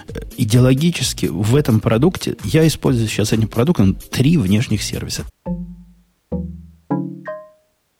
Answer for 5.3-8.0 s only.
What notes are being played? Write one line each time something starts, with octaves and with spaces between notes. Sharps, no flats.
G#1 F3 F#3 A5
D#2 E3 F#3
D3 F#3 C#4 D4 E4 C5
D#5 C6 G6 G#6 A#6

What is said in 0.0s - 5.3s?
идеологически в этом продукте, я использую сейчас этим продуктом три внешних сервиса.